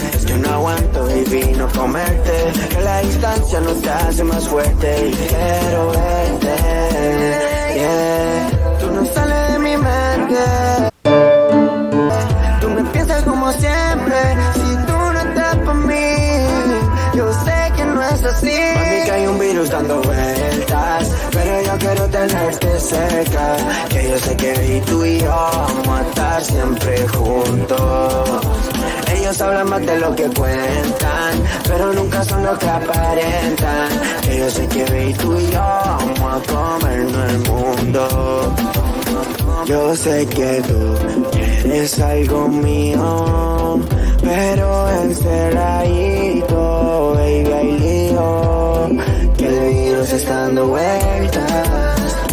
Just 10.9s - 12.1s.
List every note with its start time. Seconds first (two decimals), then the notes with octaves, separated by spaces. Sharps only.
11.05 D3 D5
11.49 A3 D4
11.92 D3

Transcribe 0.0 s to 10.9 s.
Es que no aguanto, baby, no comerte. Que la distancia no te hace más fuerte. Y quiero verte, yeah. Tú no sales de mi mente.